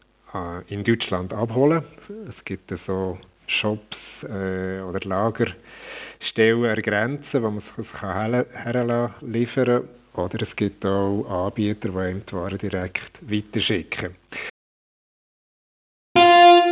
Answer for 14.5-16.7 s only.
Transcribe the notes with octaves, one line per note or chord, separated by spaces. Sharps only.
F4